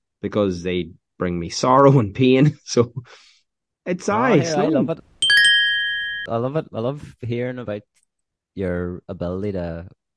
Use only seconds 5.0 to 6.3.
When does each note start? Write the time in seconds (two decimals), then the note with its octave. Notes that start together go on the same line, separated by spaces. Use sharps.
5.22 G7
5.30 G#6
5.37 A#6
5.45 G7